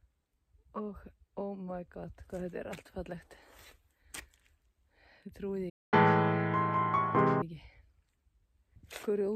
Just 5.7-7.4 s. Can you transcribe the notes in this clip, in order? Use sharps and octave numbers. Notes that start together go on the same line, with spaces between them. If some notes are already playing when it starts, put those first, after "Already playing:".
A2 E3 G#3 A5
C6
C6
C#6
C3 E3 G#3 C6